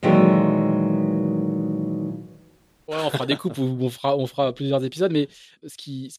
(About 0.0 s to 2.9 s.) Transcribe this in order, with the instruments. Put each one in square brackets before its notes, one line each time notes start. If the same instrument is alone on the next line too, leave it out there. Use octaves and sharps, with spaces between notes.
[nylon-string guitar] A#2 D#3 E3 F#3 G#3 A3